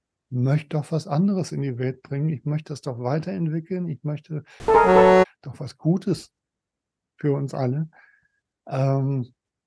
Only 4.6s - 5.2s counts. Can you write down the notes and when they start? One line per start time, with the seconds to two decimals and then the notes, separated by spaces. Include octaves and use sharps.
4.68 A4
4.74 G#4 A#4
4.86 F#3
4.96 A4 B4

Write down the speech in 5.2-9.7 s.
doch was Gutes für uns alle. Ähm,